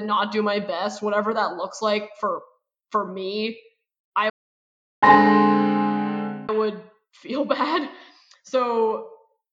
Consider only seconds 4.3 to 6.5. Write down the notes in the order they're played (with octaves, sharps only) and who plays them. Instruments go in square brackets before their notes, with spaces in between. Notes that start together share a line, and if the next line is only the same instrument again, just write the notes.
[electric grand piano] D3 G#3 C4 [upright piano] G#5 C6 A#6